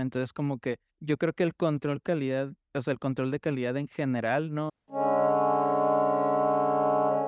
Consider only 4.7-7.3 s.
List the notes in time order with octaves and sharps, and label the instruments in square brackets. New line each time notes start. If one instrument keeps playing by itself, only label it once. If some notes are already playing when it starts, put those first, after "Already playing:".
[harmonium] D3 G#3 C#4